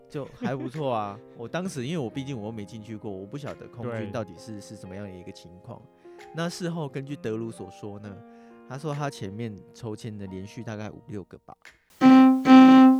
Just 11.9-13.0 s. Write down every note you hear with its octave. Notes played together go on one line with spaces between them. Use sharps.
C4
C4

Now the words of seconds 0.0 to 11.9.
就还不错啊。我当时因为我毕竟我又没进去过，我不晓得空军到底是是什么样的一个情况。那事后根据德鲁所说呢，他说他前面抽签的连续大概五六个吧，